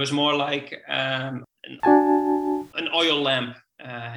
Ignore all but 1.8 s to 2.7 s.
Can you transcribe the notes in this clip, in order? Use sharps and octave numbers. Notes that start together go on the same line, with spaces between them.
D4 F#4 G#5 A5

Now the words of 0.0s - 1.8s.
was more like um, an,